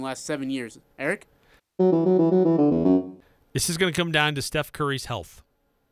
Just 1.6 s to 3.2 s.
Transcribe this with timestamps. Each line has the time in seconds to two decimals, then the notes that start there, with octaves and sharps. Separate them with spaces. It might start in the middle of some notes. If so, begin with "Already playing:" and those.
1.79 F#3
1.92 E3
2.05 F#3
2.19 E3
2.31 F#3
2.45 E3
2.58 D3
2.71 E2
2.85 F#2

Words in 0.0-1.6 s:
the last seven years. Eric,